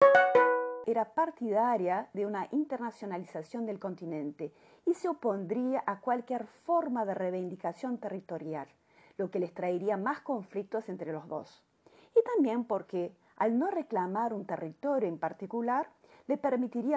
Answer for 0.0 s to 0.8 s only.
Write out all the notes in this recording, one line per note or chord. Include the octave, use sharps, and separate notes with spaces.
C#5
F#5
B4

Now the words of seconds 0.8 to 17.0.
era partidaria de una internacionalización del continente y se opondría a cualquier forma de reivindicación territorial, lo que les traería más conflictos entre los dos. Y también porque, al no reclamar un territorio en particular, le permitiría